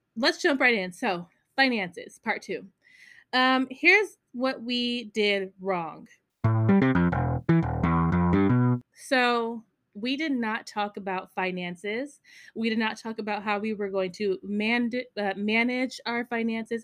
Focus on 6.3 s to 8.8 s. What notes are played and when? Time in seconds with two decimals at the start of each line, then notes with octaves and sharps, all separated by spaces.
6.44 A2
6.69 G3
6.82 C3
6.95 F2
7.12 E1
7.49 E3
7.63 D#1
7.83 E2
8.12 F2
8.33 G2
8.49 B2